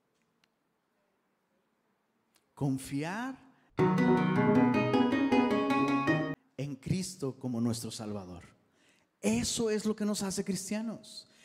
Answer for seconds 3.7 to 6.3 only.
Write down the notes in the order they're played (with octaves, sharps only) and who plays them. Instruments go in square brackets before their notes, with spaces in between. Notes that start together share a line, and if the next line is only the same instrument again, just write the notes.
[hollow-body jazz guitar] D#3 [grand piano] F#3
[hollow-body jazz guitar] B3
[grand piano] F#3
[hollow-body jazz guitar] D#3
[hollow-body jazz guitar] B2 [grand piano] G#3
[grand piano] G#3
[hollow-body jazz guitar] B2 [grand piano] B3
[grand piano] G#3 [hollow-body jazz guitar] D#4
[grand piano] B3 [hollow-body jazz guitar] G#4
[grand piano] C#4 [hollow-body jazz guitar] D#4
[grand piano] B3 [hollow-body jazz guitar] G#4
[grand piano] G#3 [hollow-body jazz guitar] C#4
[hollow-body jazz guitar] C#4
[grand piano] C#3
[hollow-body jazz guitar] C#4
[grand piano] D#3 [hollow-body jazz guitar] D#5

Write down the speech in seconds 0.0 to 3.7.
Confiar